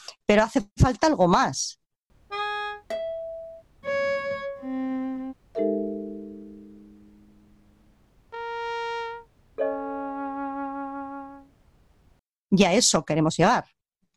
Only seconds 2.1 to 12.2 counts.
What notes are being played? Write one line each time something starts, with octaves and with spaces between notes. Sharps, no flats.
G#4
E5
C#5
C4
G#3 D#4 G4 A4 A#4 E5
A#4
C#4 A4 C#5 D#5